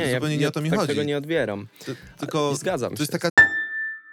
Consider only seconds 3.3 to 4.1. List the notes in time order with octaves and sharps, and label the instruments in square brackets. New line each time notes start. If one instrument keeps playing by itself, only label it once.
[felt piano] A6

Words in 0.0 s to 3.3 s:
nie, to zupełnie ja, nie o to mi tak chodzi. tego nie odbieram. Ty- tylko zgadzam to się. jest taka